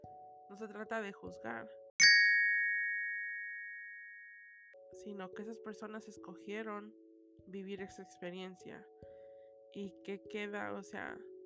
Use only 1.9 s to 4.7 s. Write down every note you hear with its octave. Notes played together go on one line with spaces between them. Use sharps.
G#6 A#6 C#7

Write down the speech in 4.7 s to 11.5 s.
sino que esas personas escogieron vivir esa experiencia. Y que queda, o sea,